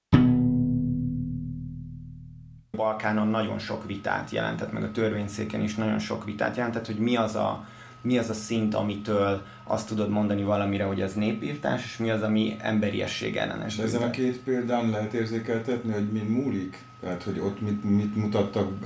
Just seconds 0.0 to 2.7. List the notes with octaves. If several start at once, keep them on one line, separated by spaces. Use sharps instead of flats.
D#1 B2 B3